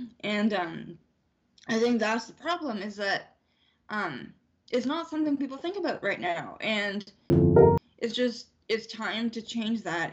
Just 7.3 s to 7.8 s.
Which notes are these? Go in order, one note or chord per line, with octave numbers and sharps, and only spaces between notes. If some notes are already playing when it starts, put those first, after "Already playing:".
Already playing: G1 F2 E3
A#4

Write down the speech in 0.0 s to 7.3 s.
And um, I think that's the problem is that um, it's not something people think about right now, and